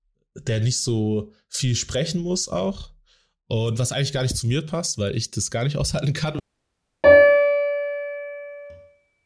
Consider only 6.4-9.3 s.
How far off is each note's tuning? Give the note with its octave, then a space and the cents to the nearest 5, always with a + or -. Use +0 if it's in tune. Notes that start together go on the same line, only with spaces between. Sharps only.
D5 -35